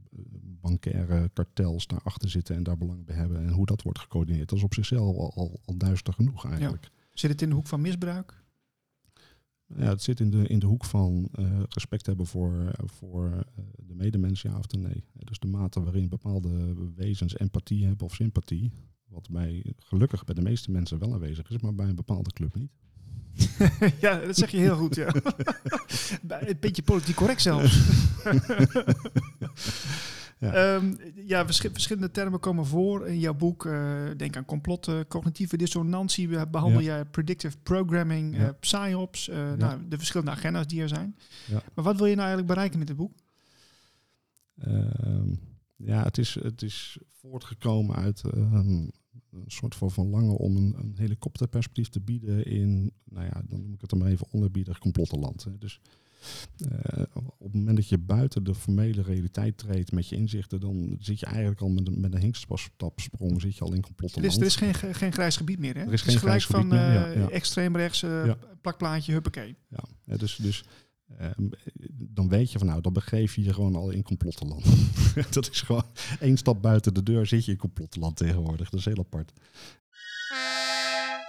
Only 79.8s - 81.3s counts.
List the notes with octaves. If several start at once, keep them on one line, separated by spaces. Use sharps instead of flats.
F#6 G#6 A#6
C4 E5 G#5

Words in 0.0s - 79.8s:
bankaire kartels daarachter zitten en daar belang bij hebben. En hoe dat wordt gecoördineerd. Dat is op zichzelf al, al, al duister genoeg eigenlijk. Zit het in de hoek van misbruik? Ja, het zit in de, in de hoek van uh, respect hebben voor, voor uh, de medemens, ja of nee. Dus de mate waarin bepaalde wezens empathie hebben of sympathie. Wat bij, gelukkig bij de meeste mensen wel aanwezig is, maar bij een bepaalde club niet. ja, dat zeg je heel goed, ja. een beetje politiek correct zelfs. Ja, um, ja verschillende termen komen voor in jouw boek. Uh, denk aan complotten, cognitieve dissonantie. Behandel ja. je predictive programming, ja. uh, psyops. Uh, nou, de verschillende agenda's die er zijn. Maar wat wil je nou eigenlijk bereiken met dit boek? Ehm, ja, het is, het is voortgekomen uit um, een soort van verlangen om een, een, helikopterperspectief te bieden in, nou ja, dan noem ik het er maar even onerbiedig complottenland. Hè. Dus uh, op het moment dat je buiten de formele realiteit treedt met je inzichten, dan zit je eigenlijk al met, met een hinkstapsprong zit je al in complottenland. Dus er is geen, geen grijs gebied meer, hè? Er is geen gelijk grijs van gebied meer, uh, ja. extreem rechts, uh, Ja. plakplaatje, huppakee. Ja, ja, dus, dus ehm, dan weet je van nou, dan begeef je je gewoon al in complottenland. dat is gewoon één stap buiten de deur zit je in complottenland tegenwoordig. Dat is heel apart.